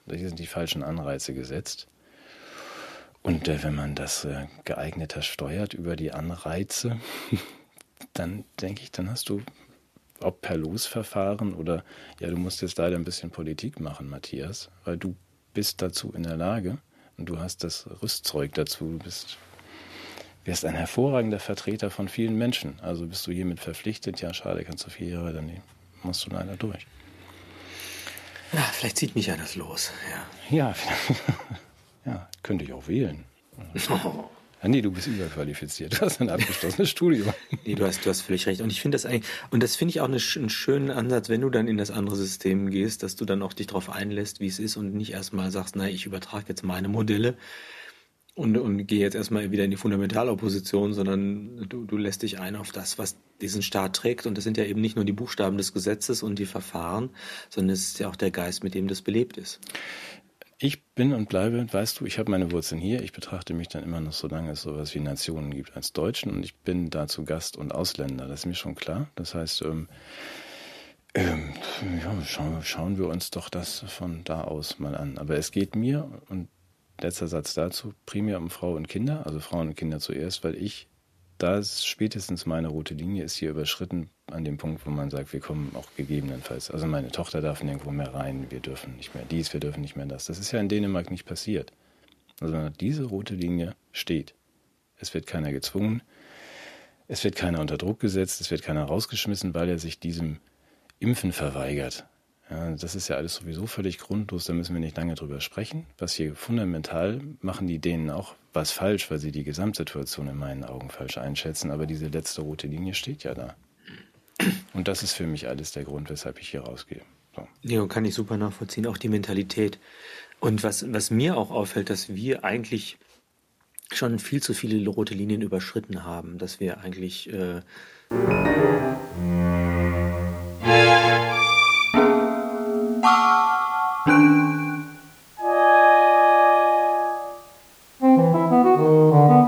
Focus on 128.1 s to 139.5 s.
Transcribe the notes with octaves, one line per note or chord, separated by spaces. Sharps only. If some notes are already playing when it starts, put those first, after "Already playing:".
A#2 F#3 G3
F#1 C#4 D#7
D#3 D4 D#4 F#4 A#5 A#6
C#3 E3 D4 E4 G4 G#4
C3
F2
A#2 F4 A4 F5 G#5
D6
A#3 B3 C#4 G#4
F#5 A5 C#6 D6 E6 F6
D#3 C#4 D4 F#6 D7
F4 D5 D#5 G#5
C4
E3
E4
B3
F#4
D#3
D3
B3